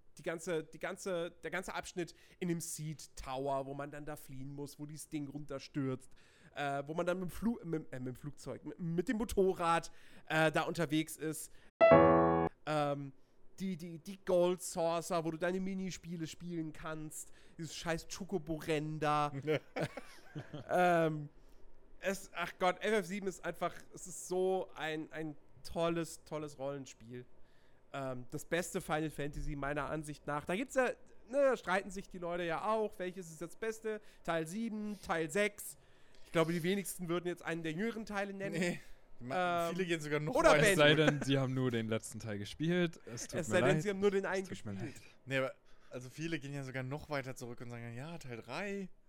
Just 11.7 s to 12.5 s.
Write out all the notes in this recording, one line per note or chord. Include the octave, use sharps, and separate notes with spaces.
E5
E2 C#5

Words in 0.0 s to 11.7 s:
die ganze, die ganze, der ganze Abschnitt in dem Seed Tower, wo man dann da fliehen muss, wo dieses Ding runterstürzt, äh, wo man dann mit dem, Flu mit, äh, mit dem Flugzeug, mit, mit dem Motorrad äh, da unterwegs ist.